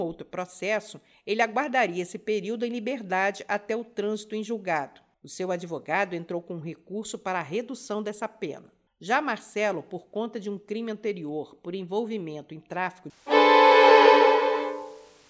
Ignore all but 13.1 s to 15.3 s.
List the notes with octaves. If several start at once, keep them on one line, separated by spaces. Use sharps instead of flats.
D4 G#4 A4 B4 C5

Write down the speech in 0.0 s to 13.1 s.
outro processo, ele aguardaria esse período em liberdade até o trânsito em julgado. O seu advogado entrou com um recurso para a redução dessa pena. Já Marcelo, por conta de um crime anterior por envolvimento em tráfico